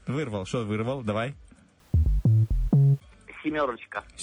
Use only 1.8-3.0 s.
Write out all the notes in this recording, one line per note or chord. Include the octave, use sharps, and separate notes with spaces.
D#2
G1
A2
E1
C#3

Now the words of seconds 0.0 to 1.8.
Вырвал. Что вырвал? Давай.